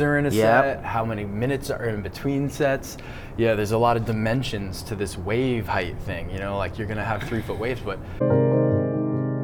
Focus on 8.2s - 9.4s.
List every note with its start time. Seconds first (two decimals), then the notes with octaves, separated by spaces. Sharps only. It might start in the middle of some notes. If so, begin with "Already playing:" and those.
Already playing: C3 D#3 G#3 C5 D5
8.30 C3 A#4
8.51 D#3 G#3 C5
8.72 C3
8.92 D#3 G#3
9.13 C3